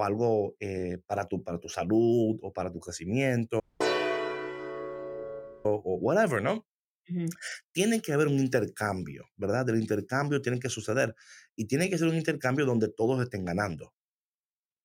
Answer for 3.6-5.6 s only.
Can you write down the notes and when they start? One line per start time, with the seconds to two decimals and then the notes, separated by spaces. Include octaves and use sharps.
3.80 C#3 A3 D#4 F#4 A4 B4